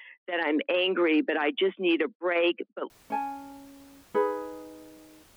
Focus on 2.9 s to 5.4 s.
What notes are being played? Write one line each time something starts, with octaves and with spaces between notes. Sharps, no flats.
C#4 G#5 A5
D#4 G#4 B4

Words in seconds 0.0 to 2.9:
that I'm angry, but I just need a break. But